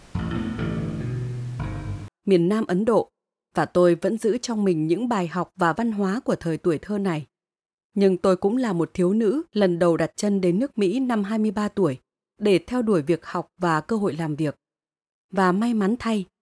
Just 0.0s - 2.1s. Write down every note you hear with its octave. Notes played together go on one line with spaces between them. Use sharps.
A1 F2
D2 A2 B3
A1 G2 D3
B2
G1 G#2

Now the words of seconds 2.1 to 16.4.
miền Nam Ấn Độ, và tôi vẫn giữ trong mình những bài học và văn hóa của thời tuổi thơ này. Nhưng tôi cũng là một thiếu nữ lần đầu đặt chân đến nước Mỹ năm 23 tuổi để theo đuổi việc học và cơ hội làm việc. Và may mắn thay,